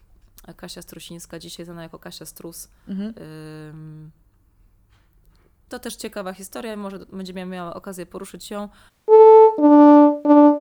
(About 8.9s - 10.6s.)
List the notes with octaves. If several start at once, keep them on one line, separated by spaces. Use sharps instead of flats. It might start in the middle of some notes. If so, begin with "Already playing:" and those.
A4
D4
D4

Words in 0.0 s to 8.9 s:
Kasia Strusińska, dzisiaj znana jako Kasia Strus. Mhm. Ym, To też ciekawa historia, może będziemy miała okazję poruszyć ją.